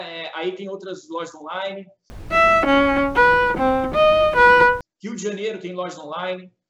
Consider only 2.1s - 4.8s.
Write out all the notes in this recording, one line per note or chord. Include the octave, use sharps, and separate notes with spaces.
E5
C#4
B4
C4
D#5
B4